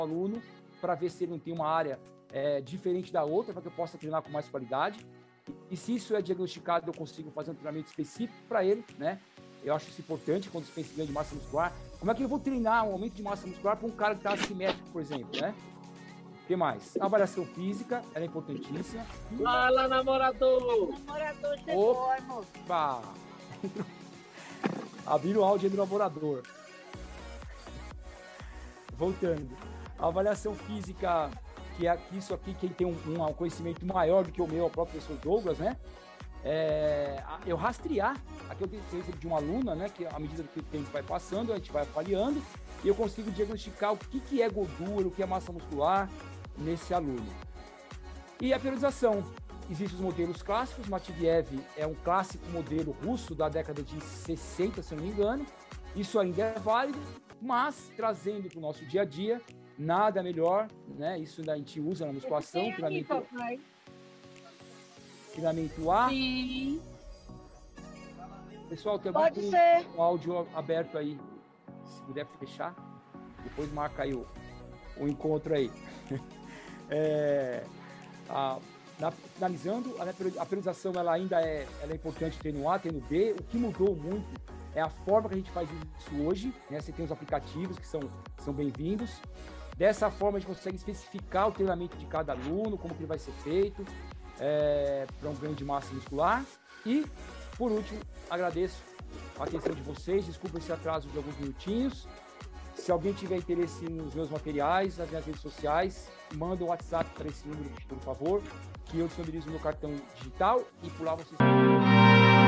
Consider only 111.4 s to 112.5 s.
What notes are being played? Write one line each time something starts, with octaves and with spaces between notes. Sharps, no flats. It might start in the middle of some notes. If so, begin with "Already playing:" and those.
Already playing: C3 G3 A#3
A#2 G3 C4 A#4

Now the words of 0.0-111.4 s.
aluno para ver se ele não tem uma área é, diferente da outra, para que eu possa treinar com mais qualidade. E se isso é diagnosticado, eu consigo fazer um treinamento específico para ele, né? Eu acho isso importante quando em ganho de massa muscular. Como é que eu vou treinar um aumento de massa muscular para um cara que está assimétrico, por exemplo, né? O que mais? A avaliação física, ela é importantíssima. Fala, namorador! Namorador chegou, Opa! Abriram o áudio do namorador. Voltando. A avaliação física, que é isso aqui, quem tem um, um conhecimento maior do que o meu, é o próprio professor Douglas, né? É, eu rastrear, aqui eu tenho exemplo de uma aluna, né, que à medida que o tempo vai passando, a gente vai avaliando, e eu consigo diagnosticar o que, que é gordura, o que é massa muscular, nesse aluno. E a periodização. Existem os modelos clássicos, Matveev é um clássico modelo russo da década de 60, se não me engano. Isso ainda é válido, mas trazendo para o nosso dia a dia, nada melhor, né? Isso a gente usa na musculação, treinamento, treinamento A. Sim. Pessoal, tem Pode ser. um áudio aberto aí, se puder fechar, depois marca aí o, o encontro aí. É, a, na, finalizando, a, a periodização ela ainda é, ela é importante ter no A, ter no B. O que mudou muito é a forma que a gente faz isso hoje. Né? Você tem os aplicativos que são, são bem-vindos. Dessa forma, a gente consegue especificar o treinamento de cada aluno, como que ele vai ser feito, é, para um ganho de massa muscular. E, por último, agradeço a atenção de vocês. Desculpa esse atraso de alguns minutinhos. Se alguém tiver interesse nos meus materiais, nas minhas redes sociais, manda um WhatsApp para esse número, por favor, que eu disponibilizo meu cartão digital e por lá vocês